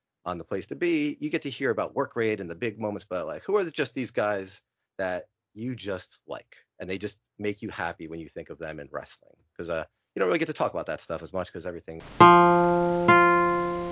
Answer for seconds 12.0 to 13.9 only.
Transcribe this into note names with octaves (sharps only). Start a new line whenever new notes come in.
F3
F4